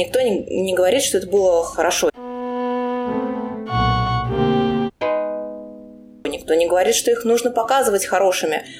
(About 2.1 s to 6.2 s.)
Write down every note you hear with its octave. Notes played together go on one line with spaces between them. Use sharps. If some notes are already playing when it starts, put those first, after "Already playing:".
B3
A3 C4
B1 A#2 F#5 C#6
D2 A#3 C4 G4
G#3 B3 D#4